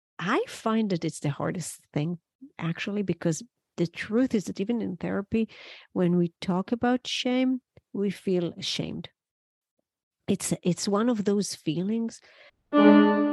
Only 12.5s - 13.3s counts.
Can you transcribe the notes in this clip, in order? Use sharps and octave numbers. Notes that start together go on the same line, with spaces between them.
G#3 D4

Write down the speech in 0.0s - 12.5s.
I find that it's the hardest thing actually, because the truth is that even in therapy, when we talk about shame, we feel ashamed. It's it's one of those feelings